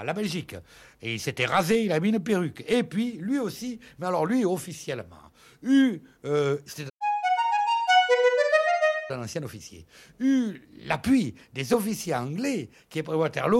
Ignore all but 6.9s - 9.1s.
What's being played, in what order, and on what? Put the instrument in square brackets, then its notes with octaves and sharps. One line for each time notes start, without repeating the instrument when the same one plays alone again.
[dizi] G#5
F#5
A#5
G#5
A#5
F#5
B4
B4
D5
D#5
F5
D#5